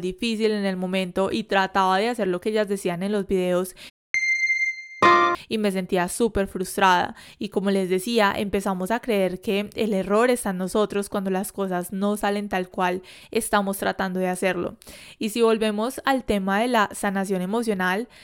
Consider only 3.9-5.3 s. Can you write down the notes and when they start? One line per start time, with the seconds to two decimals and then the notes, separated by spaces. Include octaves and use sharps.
4.14 C7
5.02 F4 D#5 C6 D6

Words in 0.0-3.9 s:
difícil en el momento y trataba de hacer lo que ellas decían en los videos